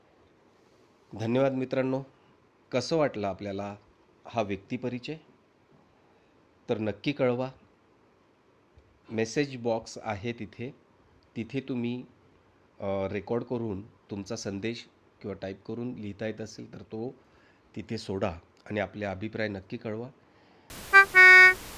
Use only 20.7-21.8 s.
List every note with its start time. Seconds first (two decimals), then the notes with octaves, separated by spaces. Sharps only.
20.94 G4
21.15 F#4